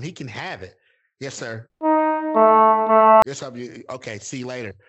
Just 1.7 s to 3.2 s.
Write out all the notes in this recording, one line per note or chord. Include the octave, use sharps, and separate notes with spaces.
D#4
A3
A3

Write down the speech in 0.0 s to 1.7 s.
He can have it. Yes, sir.